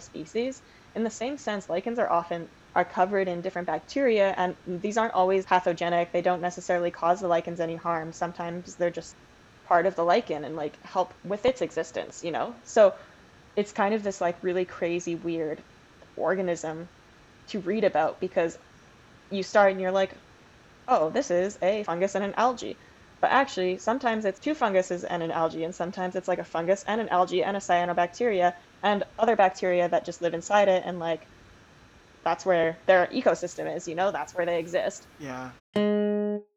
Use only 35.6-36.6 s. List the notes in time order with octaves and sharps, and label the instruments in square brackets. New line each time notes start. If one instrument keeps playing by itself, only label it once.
[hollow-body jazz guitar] G#3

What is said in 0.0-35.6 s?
species. In the same sense, lichens are often are covered in different bacteria and these aren't always pathogenic. They don't necessarily cause the lichens any harm. Sometimes they're just part of the lichen and like help with its existence, you know? So it's kind of this like really crazy weird organism to read about because you start and you're like, oh, this is a fungus and an algae. But actually, sometimes it's two funguses and an algae, and sometimes it's like a fungus and an algae and a cyanobacteria and other bacteria that just live inside it, and like that's where their ecosystem is, you know, that's where they exist. Yeah.